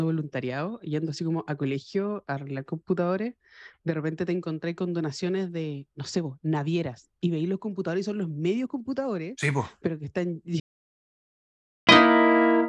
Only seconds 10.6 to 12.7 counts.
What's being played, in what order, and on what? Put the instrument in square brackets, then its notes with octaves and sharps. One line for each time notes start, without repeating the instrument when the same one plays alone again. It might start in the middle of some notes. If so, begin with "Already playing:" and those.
[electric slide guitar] A#3 E4 [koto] D#4 D#5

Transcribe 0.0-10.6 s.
voluntariado, yendo así como a colegio a arreglar computadores, de repente te encontré con donaciones de, no sé, vos, navieras, y veí los computadores y son los medios computadores, pero que están